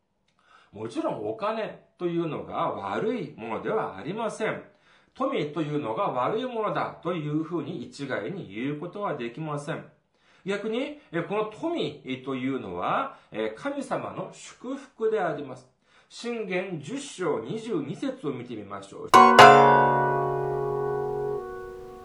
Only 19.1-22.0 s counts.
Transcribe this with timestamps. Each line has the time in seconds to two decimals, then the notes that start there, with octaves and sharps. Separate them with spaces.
19.14 A#3 F#4 B4 C#5 C6
19.39 C#3 G#3 D4 A4 C5 F5 F#5 C6